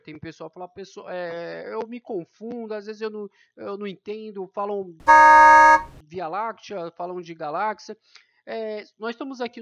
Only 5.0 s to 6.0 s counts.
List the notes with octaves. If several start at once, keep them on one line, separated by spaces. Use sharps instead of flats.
D#4 C#5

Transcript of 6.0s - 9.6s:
Via Láctea, falam de galáxia. É, nós estamos aqui